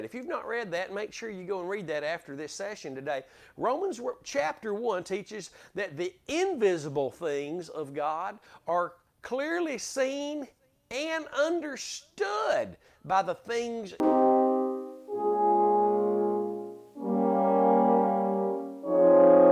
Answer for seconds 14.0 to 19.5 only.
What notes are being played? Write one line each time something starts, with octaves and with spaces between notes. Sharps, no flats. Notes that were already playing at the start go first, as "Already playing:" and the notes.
Already playing: C4 D#4 G4
A#2 G#3 C#4 F4 G#4
G3 A#3 C#4
F3 C4 D#4 G#4 C#5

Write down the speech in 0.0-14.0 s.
If you've not read that, make sure you go and read that after this session today. Romans chapter 1 teaches that the invisible things of God are clearly seen and understood by the things